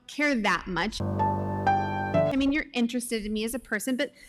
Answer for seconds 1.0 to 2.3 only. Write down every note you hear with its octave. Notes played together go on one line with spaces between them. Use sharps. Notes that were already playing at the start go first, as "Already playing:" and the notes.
Already playing: G1 G2 A3
A5
G5
D3 E5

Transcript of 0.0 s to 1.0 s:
care that much.